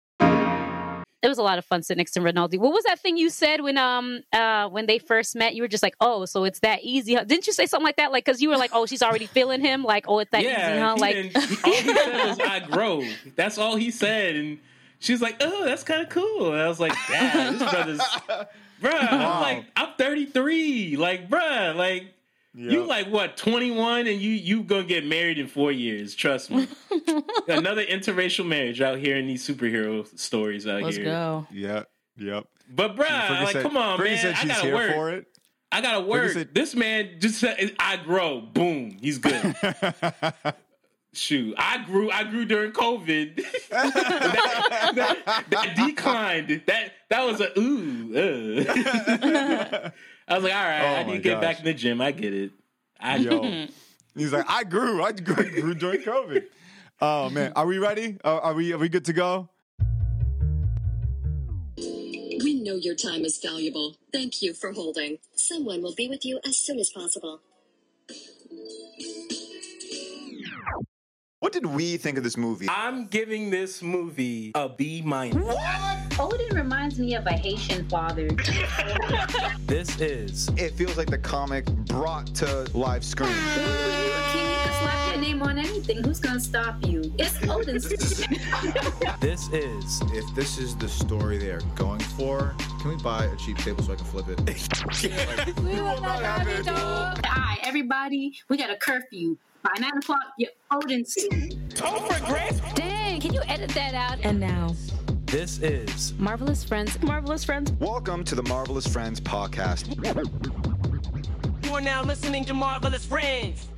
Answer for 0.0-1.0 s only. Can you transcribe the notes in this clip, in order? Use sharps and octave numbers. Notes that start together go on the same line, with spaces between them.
F2 C#3 A#3 D#4 F4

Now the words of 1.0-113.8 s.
it was a lot of fun sitting next to Rinaldi. What was that thing you said when um uh when they first met? You were just like, oh, so it's that easy? Huh? Didn't you say something like that? Like, because you were like, oh, she's already feeling him. Like, oh, it's that easy, yeah, huh? Like, all he said was "I grow." That's all he said, and she was like, "Oh, that's kind of cool." And I was like, "Damn, this brother's, bruh." I'm like, I'm 33, like, bruh, like. You Yep. like what, 21 and you you gonna get married in 4 years, trust me. Another interracial marriage out here in these superhero stories out Let's here. go. Yep. Yep. But bruh, Fergie like said- come on, Fergie man. said I gotta here work. for it. I gotta work. said- this man just said I grow. Boom. He's good. Shoot. I grew I grew during COVID. that, that- that declined. That that was a ooh. uh. I was like, all right, Oh I my need to get back gosh. in the gym. I get it. I Yo. He's like, I grew. I grew, grew during COVID. Oh man, are we ready? Uh, are we? Are we good to go? We know your time is valuable. Thank you for holding. Someone will be with you as soon as possible. What did we think of this movie? I'm giving this movie a B minus. What? Odin reminds me of a Haitian father. This is It feels like the comic brought to live screen. Name on anything. Who's gonna stop you? It's Odin's. this is If this is the story they are going for, can we buy a cheap table so I can flip it? Alright, everybody, we got a curfew. By nine o'clock, your Odin's. Oh, for grace. Dang, can you edit that out? And now, this is Marvelous Friends. marvelous friends. Welcome to the Marvelous Friends podcast. You are now listening to Marvelous Friends.